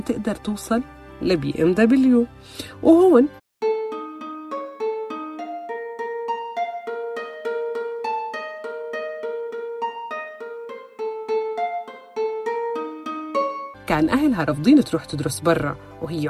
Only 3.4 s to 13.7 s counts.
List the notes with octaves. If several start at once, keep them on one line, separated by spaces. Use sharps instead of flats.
A4
D#4
D#4
C#5
A4
D#4
F5
A#4
A#4
A#5
F5
A#4
D#5
A#4
A#4
A5
D#5
A#4
D#5
A#4
A#4
A#5
D#5
A#4
C5
A4
A4
F5
C5
A4
A#4
D#4
D#4
C#5